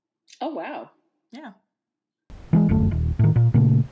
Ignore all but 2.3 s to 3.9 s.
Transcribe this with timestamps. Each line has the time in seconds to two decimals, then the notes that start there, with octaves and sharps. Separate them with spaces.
2.53 E3 G3 G#3
2.69 D1 G1 F#2 A3
2.91 D#1
3.19 A2 D#3
3.36 A#2
3.54 A#2 C#3 A3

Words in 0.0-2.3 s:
oh wow. Yeah.